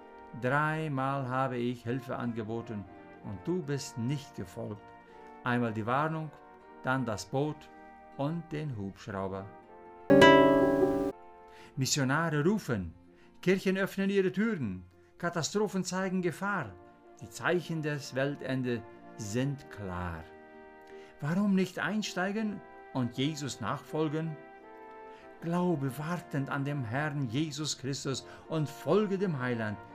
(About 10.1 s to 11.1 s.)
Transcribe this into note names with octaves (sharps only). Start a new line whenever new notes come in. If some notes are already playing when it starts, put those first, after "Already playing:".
Already playing: D3 G3 C#4 D4
G3 E4
G4
G4
G4